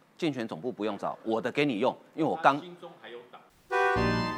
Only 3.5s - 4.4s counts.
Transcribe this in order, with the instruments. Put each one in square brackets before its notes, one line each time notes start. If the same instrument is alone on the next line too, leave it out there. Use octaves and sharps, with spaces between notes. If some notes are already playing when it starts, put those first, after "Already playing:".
[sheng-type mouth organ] F#4 G4 B4
[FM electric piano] A#1 G3 [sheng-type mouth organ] D#4 A5 C6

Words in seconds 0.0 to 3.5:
竞选总部不用找，我的给你用，因为我刚心中还有党。